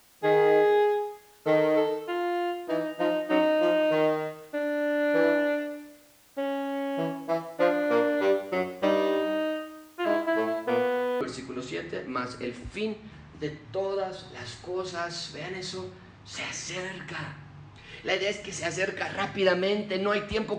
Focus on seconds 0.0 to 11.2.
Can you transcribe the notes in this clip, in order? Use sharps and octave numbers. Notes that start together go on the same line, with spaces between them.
D#3 G#4
D#3 A4
A4
F4
E3 D#4
F3 D#4
F#2 F#3 D#4
F3
D#3
D4
E3
C#4
E3
E3
F3 D4
A#2 A#3
G2 G3
F#2 F#3
G2 G3 D#4
F4
G#2 G#3 E4
E4
A2 A3
E4
A#2 A#3 B3